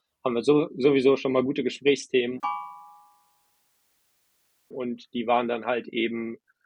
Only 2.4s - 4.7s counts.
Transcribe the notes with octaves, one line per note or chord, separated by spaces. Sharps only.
G#5 B5 C#6 D6